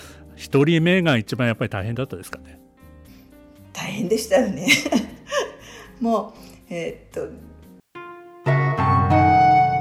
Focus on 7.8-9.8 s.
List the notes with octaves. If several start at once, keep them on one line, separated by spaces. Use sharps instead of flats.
F4
C#3 F#4 A#4 E5 A5 A#6
C2 F#2 A#2 G3 C4 A5 C#6
F1 D#3 D#4 F#5 G#5 A5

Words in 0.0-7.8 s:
1人目が一番やっぱり大変だったですかね。大変でしたよね。もう、えー、っと